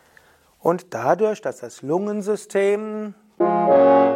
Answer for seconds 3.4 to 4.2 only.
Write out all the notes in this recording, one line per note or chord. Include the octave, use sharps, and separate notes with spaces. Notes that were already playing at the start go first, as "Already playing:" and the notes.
Already playing: F3 G#3 F4
A#2 F#3 C#4 G#4 C#5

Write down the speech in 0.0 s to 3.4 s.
Und dadurch, dass das Lungensystem